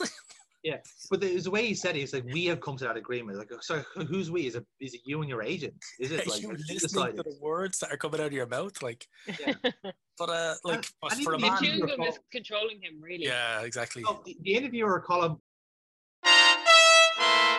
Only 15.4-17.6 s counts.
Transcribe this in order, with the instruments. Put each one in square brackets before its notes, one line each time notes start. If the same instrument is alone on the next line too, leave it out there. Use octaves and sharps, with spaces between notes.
[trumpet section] D4 D#4 F4 C5 A#5
E5
A3 A#3 E4 B4 E5 C6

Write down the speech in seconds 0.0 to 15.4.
Yeah, but there's the way he said it. It's like we have come to that agreement. Like, so who's we? Is it is it you and your agent? Is it like you listening to the words that are coming out of your mouth? Like, yeah. but uh, like and, for a man, the is controlling him really. Yeah, exactly. So the, the, interviewer caught him.